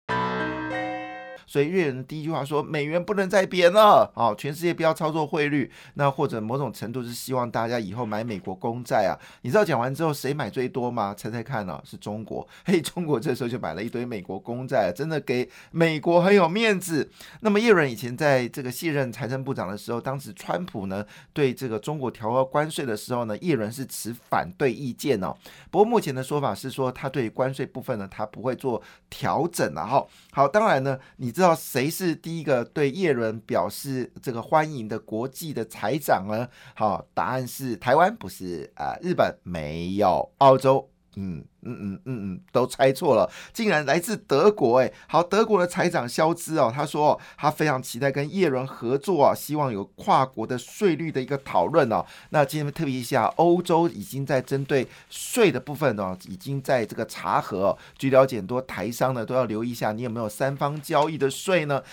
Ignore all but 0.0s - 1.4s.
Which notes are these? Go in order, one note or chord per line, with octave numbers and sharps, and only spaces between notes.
B1 A4 B5 G6 A6
D#4 G6
C5 F#5 A#6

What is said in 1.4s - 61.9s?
所以叶伦第一句话说：“美元不能再贬了哦，全世界不要操作汇率。”那或者某种程度是。希望大家以后买美国公债啊！你知道讲完之后谁买最多吗？猜猜看呢？是中国。嘿，中国这时候就买了一堆美国公债，真的给美国很有面子。那么叶伦以前在这个卸任财政部长的时候，当时川普呢对这个中国调高关税的时候呢，叶伦是持反对意见哦。不过目前的说法是说，他对关税部分呢，他不会做调整了哈。好，当然呢，你知道谁是第一个对叶伦表示这个欢迎的国际的财长呢？好。答案是台湾，不是呃，日本没有，澳洲，嗯。嗯嗯嗯嗯，都猜错了，竟然来自德国哎！好，德国的财长肖兹哦，他说他非常期待跟叶伦合作啊，希望有跨国的税率的一个讨论哦。那今天特别一下，欧洲已经在针对税的部分哦，已经在这个查核。据了解，很多台商呢都要留意一下，你有没有三方交易的税呢？